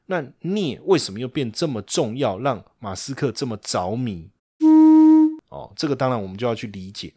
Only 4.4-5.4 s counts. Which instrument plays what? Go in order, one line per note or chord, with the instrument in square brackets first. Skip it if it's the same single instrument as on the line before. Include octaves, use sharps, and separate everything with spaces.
[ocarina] D#4